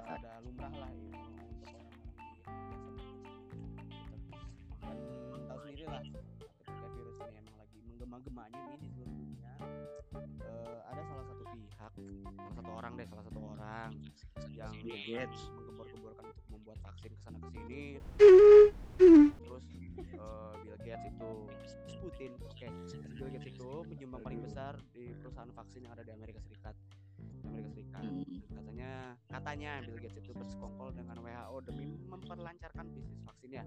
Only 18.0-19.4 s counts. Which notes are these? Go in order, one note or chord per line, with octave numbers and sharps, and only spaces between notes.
G#4
F#4
G#4
F#4
E4
D4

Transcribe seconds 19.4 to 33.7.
Terus eh, Bill Gates itu Putin oke Bill Gates itu penyumbang paling besar di perusahaan vaksin yang ada di Amerika Serikat. Amerika Serikat. Hmm. katanya katanya Bill Gates itu bersekongkol dengan WHO demi memperlancarkan bisnis vaksinnya.